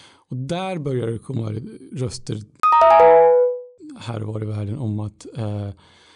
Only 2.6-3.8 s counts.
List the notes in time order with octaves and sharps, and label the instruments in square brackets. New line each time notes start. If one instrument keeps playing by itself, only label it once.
[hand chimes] D#6
A#5
E5
G#5
B4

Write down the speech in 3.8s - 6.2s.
här och var i världen om att eh,